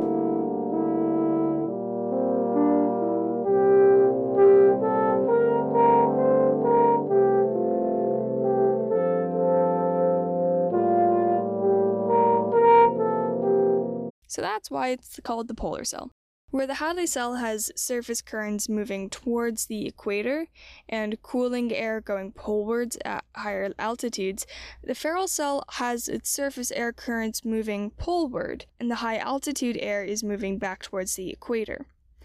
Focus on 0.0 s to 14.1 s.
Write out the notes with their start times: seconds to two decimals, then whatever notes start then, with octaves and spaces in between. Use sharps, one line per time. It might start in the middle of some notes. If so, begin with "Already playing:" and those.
Already playing: D2 D3 G3 A#3 E4
0.72 E4
1.63 A#2 G3 A#3
2.08 C4
2.54 D4
2.99 E4
3.45 C2 A#2 G3 C4 G4
4.35 G4
4.80 A4
5.25 G2 D3 A3 C4 A#4
5.72 A#4
6.17 C5
6.63 A#4
7.07 C2 C3 E3 A3 G4
7.53 F4
8.43 G4
8.88 G2 F3 C4 A4
9.33 A4
10.69 A2 G3 A#3 F4
11.61 G4
12.06 A#4
12.51 F2 C3 E3 A#3 A#4
12.97 A4
13.43 G4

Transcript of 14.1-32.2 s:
So that's why it's called the polar cell. Where the Hadley cell has surface currents moving towards the equator and cooling air going polewards at higher altitudes, the Ferrel cell has its surface air currents moving poleward, and the high altitude air is moving back towards the equator.